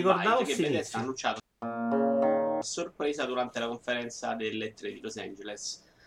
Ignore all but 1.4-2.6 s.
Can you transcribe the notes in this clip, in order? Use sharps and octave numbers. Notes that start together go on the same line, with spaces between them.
A#2
C#3
D#3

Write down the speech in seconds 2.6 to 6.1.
a sorpresa durante la conferenza delle 3 di Los Angeles.